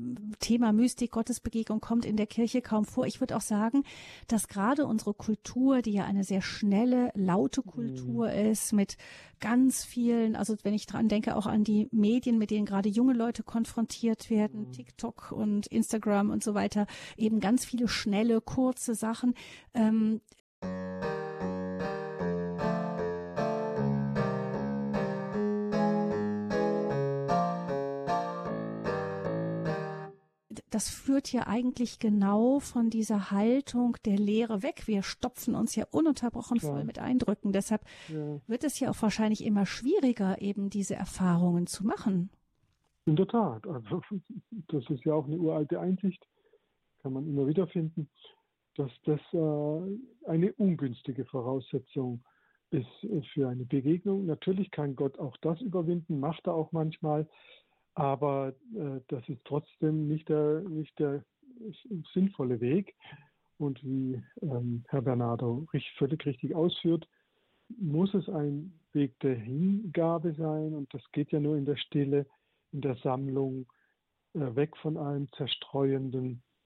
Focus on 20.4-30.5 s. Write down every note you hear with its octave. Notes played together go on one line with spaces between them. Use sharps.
F#2
D#3 G3
F#2
D#3 G3
F2
D3 F3 A3
F2
D3 F3 A3
C#2
C3 D#3 G3
C#2
C3 D#3 G3
G#2
E3 G#3 C#4
G#2
E3 G#3 C#4
C#3
F3 A#3 D4 F4
C#3
F3 A#3 D4 F4
A1
G2 D#3 G3
A1
D#3 G3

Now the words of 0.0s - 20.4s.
Thema Mystik, Gottesbegegnung kommt in der Kirche kaum vor. Ich würde auch sagen, dass gerade unsere Kultur, die ja eine sehr schnelle, laute Kultur mhm. ist, mit ganz vielen, also wenn ich dran denke, auch an die Medien, mit denen gerade junge Leute konfrontiert werden, mhm. TikTok und Instagram und so weiter, eben ganz viele schnelle, kurze Sachen. Ähm,